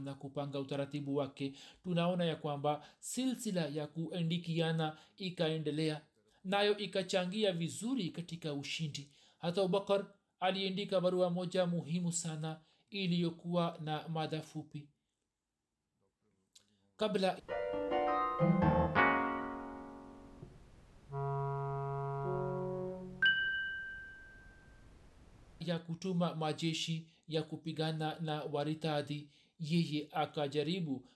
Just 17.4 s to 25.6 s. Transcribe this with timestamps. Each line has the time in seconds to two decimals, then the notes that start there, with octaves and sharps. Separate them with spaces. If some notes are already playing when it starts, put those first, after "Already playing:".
17.48 A#4 B4 D5 F5
17.73 D4
17.91 D4 F4 A#4 D5 F5 F#5
18.07 C6 D#6 E6 G6 A#6
18.39 E3 F3 G3 G#3 C5
18.62 E1 D#2 F3 A5 G6 G#6
18.95 G#3 A#3 C#4 F#4
21.08 C#3
22.25 F#3
23.22 G6 F#7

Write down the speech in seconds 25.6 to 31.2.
ya kutuma majeshi ya kupigana na waritadhi yeye akajaribu